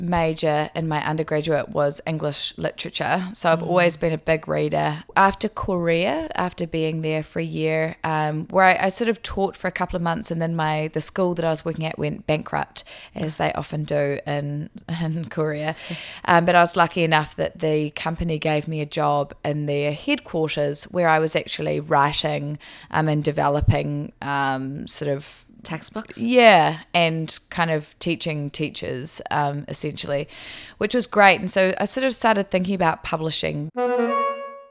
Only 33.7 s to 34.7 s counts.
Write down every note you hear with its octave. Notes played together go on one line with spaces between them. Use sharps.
B3
B3
A#3
C#5